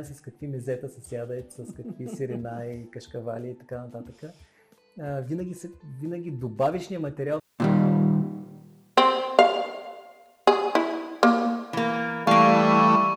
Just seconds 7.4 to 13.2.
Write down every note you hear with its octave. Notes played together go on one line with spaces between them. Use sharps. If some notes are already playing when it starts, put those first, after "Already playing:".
A#2 D#3 G3
C4
F5
G#4
E4
A#3
E3 A#3
E3 G3 A3 A#3 F5 C#6